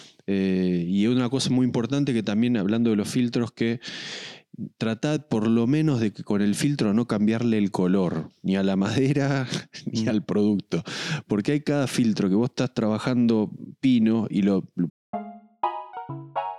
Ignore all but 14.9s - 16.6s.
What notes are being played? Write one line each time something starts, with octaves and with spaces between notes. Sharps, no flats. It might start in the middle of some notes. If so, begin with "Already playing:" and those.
G#3 A3 G#4 F5
F4 F#4 D#5 G#5 A#5 B5
A#4 F#5
C#3 E4
A#4 C#5 E5 F#5 G#5 A#5